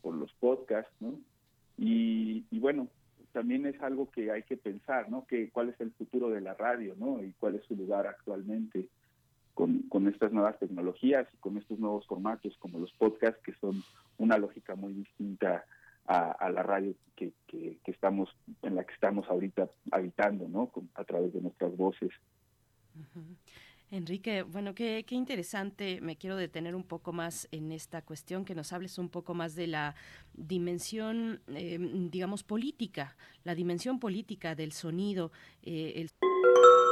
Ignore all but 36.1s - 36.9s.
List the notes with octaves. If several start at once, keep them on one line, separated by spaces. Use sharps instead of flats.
F#4
B4
C#6
B4 E6